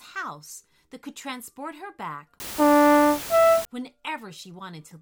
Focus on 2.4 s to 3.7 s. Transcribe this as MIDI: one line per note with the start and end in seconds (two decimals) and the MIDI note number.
2.60 3.15 62
3.31 3.58 76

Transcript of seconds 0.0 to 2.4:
house that could transport her back